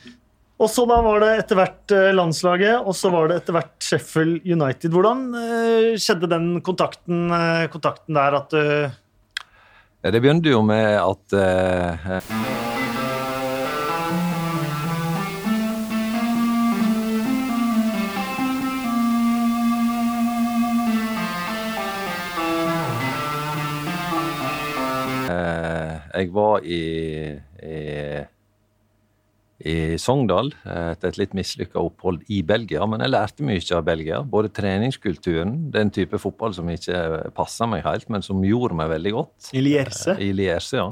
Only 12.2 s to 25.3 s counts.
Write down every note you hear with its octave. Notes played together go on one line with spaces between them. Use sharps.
A2
C3
A#2
C3
A#2
C3
D3
E3
F3
E3
D3
E3
G3
A3
A3
A#3
A#3
G3
A3
C4
A#3
A3
G3
C4
C4
C4
A#3
A3
F3
A3
G3
F3
E3
E3
A#2
C3
D3
D3
F3
E3
D3
C3
D3
C3
C3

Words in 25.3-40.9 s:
jeg var i, i i Sogndal etter et litt mislykka opphold i Belgia. Men jeg lærte mye av Belgia. Både treningskulturen, den type fotball som ikke passa meg helt, men som gjorde meg veldig godt. I Lierse? I Lierse, ja.